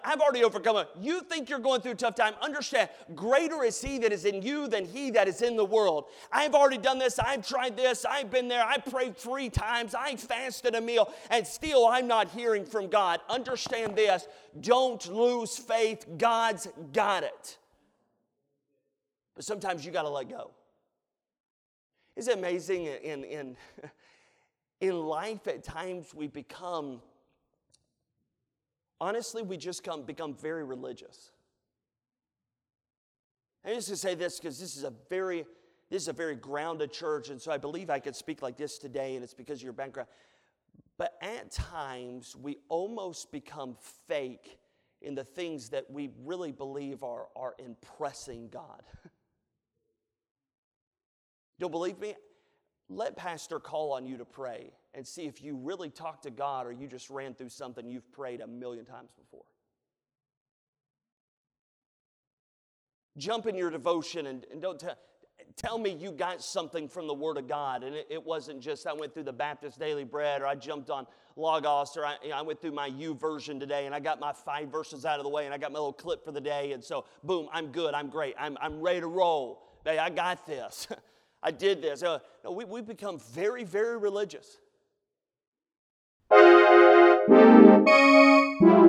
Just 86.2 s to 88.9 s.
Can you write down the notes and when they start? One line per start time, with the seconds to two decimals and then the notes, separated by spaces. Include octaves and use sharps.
86.30 F4 G#4 C5 D#5 F5 F#5
87.28 G#3 A#3 C4 D#4 G4 A4
87.86 C#4 D#5 C#6 C#7 D#7
88.60 F#3 G#3 E4 F4 G4